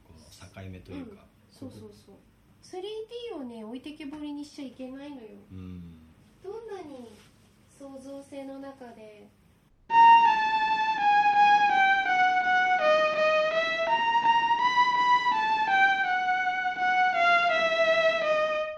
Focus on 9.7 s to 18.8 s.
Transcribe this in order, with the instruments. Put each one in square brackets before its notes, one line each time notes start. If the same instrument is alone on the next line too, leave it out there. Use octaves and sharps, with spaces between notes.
[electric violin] A#5
A5
G#5
G#5
G5
F#5
F#5
D#5
D#5
E5
A#5
A#5
B5
B5
A5
G5
F#5
F#5
F5
E5
D#5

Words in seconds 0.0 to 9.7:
この境目というか、そうそうそう。3D をね置いてけぼりにしちゃいけないのよ。うん。どんなに創造性の中で